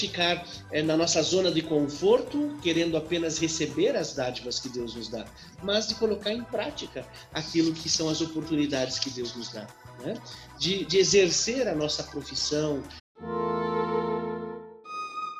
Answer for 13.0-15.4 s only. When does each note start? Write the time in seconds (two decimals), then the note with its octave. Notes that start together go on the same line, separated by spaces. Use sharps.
13.20 E2 A3 F4 A4 A#4
14.86 D#6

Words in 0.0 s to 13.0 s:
ficar é, na nossa zona de conforto, querendo apenas receber as dádivas que Deus nos dá, mas de colocar em prática aquilo que são as oportunidades que Deus nos dá. Né? De, de, exercer a nossa profissão,